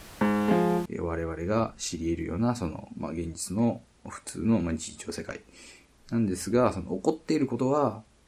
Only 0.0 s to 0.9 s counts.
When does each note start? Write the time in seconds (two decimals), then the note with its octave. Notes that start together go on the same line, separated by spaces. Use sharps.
0.21 G#2
0.48 F3 G#3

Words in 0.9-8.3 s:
我々が知り得るような、その、まあ、現実の普通の、まあ、日常世界。なんですが、その、起こっていることは、